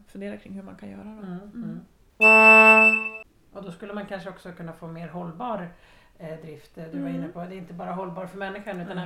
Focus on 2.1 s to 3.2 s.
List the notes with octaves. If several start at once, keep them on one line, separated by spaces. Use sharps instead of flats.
A3 E7